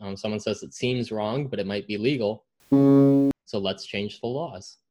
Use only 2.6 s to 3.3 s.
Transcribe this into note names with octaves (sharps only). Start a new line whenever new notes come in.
C#3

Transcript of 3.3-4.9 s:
So let's change the laws.